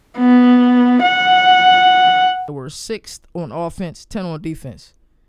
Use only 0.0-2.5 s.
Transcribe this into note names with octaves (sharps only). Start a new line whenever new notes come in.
B3
F#5